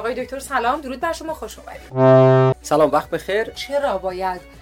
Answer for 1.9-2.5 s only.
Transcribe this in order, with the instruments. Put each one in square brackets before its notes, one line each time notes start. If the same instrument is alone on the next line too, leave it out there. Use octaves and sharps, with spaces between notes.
[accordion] C3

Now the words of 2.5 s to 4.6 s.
سلام وقت بخیر. چرا باید